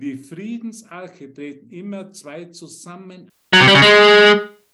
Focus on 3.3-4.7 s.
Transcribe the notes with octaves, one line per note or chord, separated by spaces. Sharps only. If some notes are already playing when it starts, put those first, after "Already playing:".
F#3
C3
G3
C#3
G#3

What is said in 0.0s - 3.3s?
die Friedensarche treten immer zwei zusammen